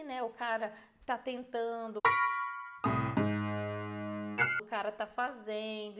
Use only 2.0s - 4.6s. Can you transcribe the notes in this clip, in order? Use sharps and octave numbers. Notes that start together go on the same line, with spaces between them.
B5 C#6 F6 A#6 B6 D7
C2 A2 D#6
G#2
F6 F#6 C7 C#7 E7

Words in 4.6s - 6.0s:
o cara tá fazendo,